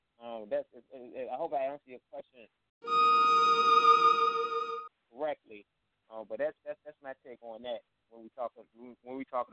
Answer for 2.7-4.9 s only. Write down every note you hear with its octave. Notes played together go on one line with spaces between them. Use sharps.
A#4 D#6